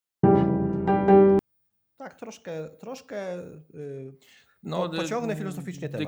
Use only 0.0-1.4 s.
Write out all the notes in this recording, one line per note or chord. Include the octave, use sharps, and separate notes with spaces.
F1 E2 C#3 E3 G3 G4
G3 G4
G3 G4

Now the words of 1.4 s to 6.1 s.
Tak, troszkę, troszkę yy, no, pociągnę filozoficznie temat.